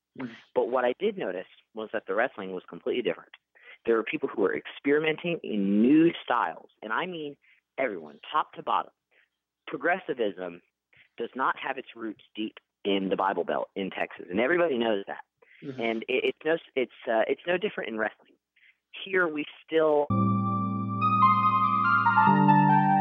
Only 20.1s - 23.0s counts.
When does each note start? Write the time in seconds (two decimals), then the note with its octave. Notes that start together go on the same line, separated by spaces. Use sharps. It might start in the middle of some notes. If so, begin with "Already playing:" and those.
Already playing: A2 G3 C4 D6
21.01 D#6
21.22 C6
21.43 D#6
21.64 D6
21.84 F6
22.06 A#5
22.17 A5
22.26 D3 G3 D4 A#5
22.48 A5
22.69 G5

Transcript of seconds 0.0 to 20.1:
Mm. But what I did notice was that the wrestling was completely different. There were people who were experimenting in new styles, and I mean everyone, top to bottom. Progressivism does not have its roots deep in the Bible Belt in Texas, and everybody knows that. Mhm. And it, it's no it's uh, it's no different in wrestling. Here we still